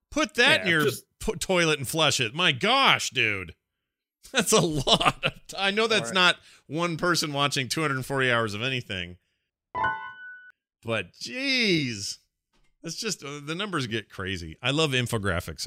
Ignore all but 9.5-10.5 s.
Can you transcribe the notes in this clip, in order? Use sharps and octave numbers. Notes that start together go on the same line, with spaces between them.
A5 B5 C6 F#6